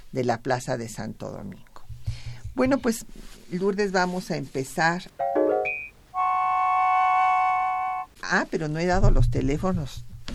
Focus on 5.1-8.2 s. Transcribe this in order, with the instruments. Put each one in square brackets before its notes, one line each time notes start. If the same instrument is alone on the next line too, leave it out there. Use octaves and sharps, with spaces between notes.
[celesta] C#5 F5 G5
D#4 F#4 G#4 A4 C#5 D#5
G#4 A#4 C5 D#5 F#5
D7 D#7
[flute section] F#5 A5 C6 C#6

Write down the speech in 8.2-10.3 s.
Ah, pero no he dado los teléfonos